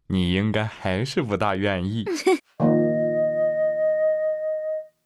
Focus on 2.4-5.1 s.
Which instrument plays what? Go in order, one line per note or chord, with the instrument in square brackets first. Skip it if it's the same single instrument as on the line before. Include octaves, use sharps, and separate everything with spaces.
[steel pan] D#3 F3 A#3 [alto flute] D#5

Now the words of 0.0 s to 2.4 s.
你应该还是不大愿意，